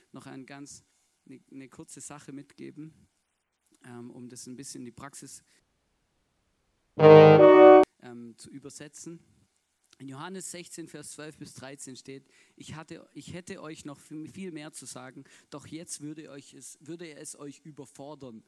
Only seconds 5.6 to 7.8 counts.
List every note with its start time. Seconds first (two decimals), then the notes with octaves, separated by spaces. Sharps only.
6.99 G#2 D3 D#3
7.39 D#4 F#4 D5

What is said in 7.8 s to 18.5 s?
ähm, zu übersetzen. In Johannes 16, Vers 12 bis 13 steht, ich, hatte, ich hätte euch noch viel mehr zu sagen, doch jetzt würde, euch es, würde es euch überfordern.